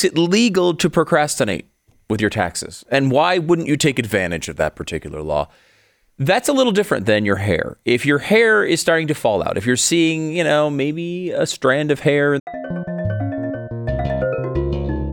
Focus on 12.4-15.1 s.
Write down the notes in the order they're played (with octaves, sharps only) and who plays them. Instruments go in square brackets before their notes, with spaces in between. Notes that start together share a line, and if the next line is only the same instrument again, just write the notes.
[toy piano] F5
[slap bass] C4 [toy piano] D#5
[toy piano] C#5
[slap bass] F3
[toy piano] C#5
[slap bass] F3 [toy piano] D#5
[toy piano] D#5
[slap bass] G#2
[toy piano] C#5
[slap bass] C#4 [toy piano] F5
[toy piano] D#5
[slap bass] A#2
[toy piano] D#5
[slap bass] A#2 [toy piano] C#5
[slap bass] A#2
[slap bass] C2 [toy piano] D#5
[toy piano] F5
[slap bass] C2
[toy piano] D#5
[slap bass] C3 [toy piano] C5
[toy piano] A#4
[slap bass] C3
[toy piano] F#4
[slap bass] C#2 [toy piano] F4
[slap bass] C#2
[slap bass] C3 [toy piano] D#4